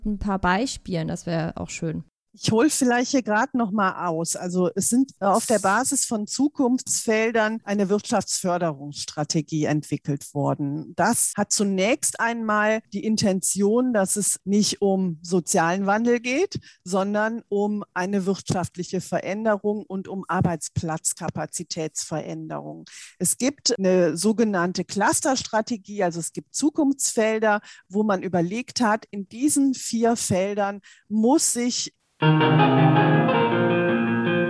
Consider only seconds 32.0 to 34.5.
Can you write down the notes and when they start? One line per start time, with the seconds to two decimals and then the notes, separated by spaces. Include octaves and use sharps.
32.22 D#3 A#4
32.40 C3 A#4
32.58 C3 G#4
32.77 D#3 G4
32.96 F3 G#4
33.14 A#2
33.28 C5
33.33 A#2 A#4
33.52 F3
33.70 F3
33.89 A#2
34.07 A#2
34.26 F3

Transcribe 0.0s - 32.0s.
ein paar Beispielen, das wäre auch schön. Ich hole vielleicht hier gerade noch mal aus. Also es sind auf der Basis von Zukunftsfeldern eine Wirtschaftsförderungsstrategie entwickelt worden. Das hat zunächst einmal die Intention, dass es nicht um sozialen Wandel geht, sondern um eine wirtschaftliche Veränderung und um Arbeitsplatzkapazitätsveränderung. Es gibt eine sogenannte Clusterstrategie, also es gibt Zukunftsfelder, wo man überlegt hat, in diesen vier Feldern muss sich